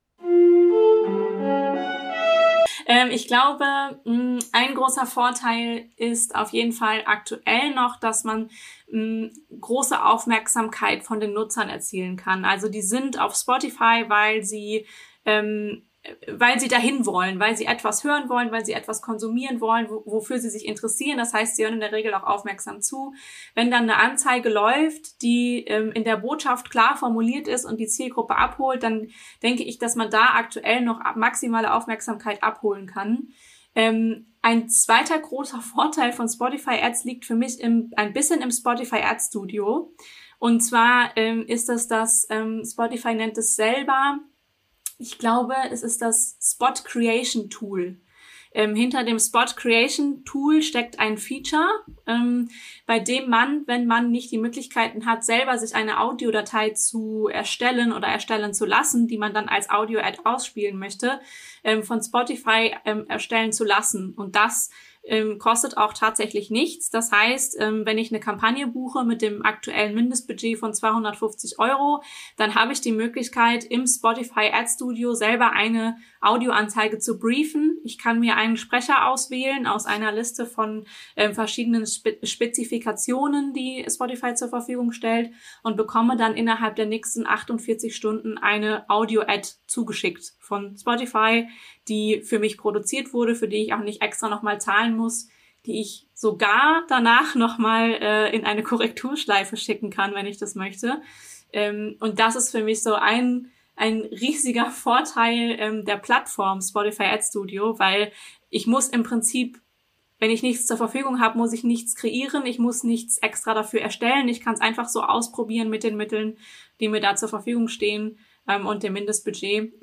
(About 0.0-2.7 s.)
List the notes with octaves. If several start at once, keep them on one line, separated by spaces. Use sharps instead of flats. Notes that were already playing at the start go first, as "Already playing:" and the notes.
F4
A4
G3
C#4
F#5
E5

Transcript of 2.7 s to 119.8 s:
Ähm, ich glaube, mh, ein großer Vorteil ist auf jeden Fall aktuell noch, dass man mh, große Aufmerksamkeit von den Nutzern erzielen kann. Also die sind auf Spotify, weil sie ähm, weil sie dahin wollen, weil sie etwas hören wollen, weil sie etwas konsumieren wollen, wofür sie sich interessieren. Das heißt, sie hören in der Regel auch aufmerksam zu. Wenn dann eine Anzeige läuft, die ähm, in der Botschaft klar formuliert ist und die Zielgruppe abholt, dann denke ich, dass man da aktuell noch maximale Aufmerksamkeit abholen kann. Ähm, ein zweiter großer Vorteil von Spotify Ads liegt für mich im, ein bisschen im Spotify Ads Studio. Und zwar ähm, ist das das, ähm, Spotify nennt es selber ich glaube, es ist das Spot Creation Tool. Ähm, hinter dem Spot Creation Tool steckt ein Feature, ähm, bei dem man, wenn man nicht die Möglichkeiten hat, selber sich eine Audiodatei zu erstellen oder erstellen zu lassen, die man dann als Audio-Ad ausspielen möchte, ähm, von Spotify ähm, erstellen zu lassen. Und das ähm, kostet auch tatsächlich nichts. Das heißt, ähm, wenn ich eine Kampagne buche mit dem aktuellen Mindestbudget von 250 Euro, dann habe ich die Möglichkeit, im Spotify Ad Studio selber eine Audioanzeige zu briefen. Ich kann mir einen Sprecher auswählen aus einer Liste von äh, verschiedenen Spe Spezifikationen, die Spotify zur Verfügung stellt und bekomme dann innerhalb der nächsten 48 Stunden eine Audio-Ad zugeschickt von Spotify, die für mich produziert wurde, für die ich auch nicht extra nochmal zahlen muss, die ich sogar danach nochmal äh, in eine Korrekturschleife schicken kann, wenn ich das möchte. Ähm, und das ist für mich so ein ein riesiger Vorteil ähm, der Plattform Spotify Ad Studio, weil ich muss im Prinzip, wenn ich nichts zur Verfügung habe, muss ich nichts kreieren, ich muss nichts extra dafür erstellen, ich kann es einfach so ausprobieren mit den Mitteln, die mir da zur Verfügung stehen ähm, und dem Mindestbudget.